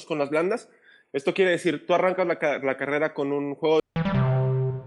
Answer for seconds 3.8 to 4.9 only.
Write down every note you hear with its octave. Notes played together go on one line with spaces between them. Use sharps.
E3
G3
C3